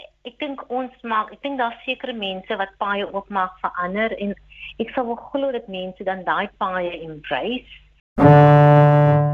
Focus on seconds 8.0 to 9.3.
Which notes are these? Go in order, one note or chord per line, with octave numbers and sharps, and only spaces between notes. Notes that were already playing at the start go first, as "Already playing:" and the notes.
D3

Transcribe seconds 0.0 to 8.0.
ek dink ons maak ek dink daar sekerre mense wat paie ook maak verander en ek sal wel glo dat mense dan daai paie embrace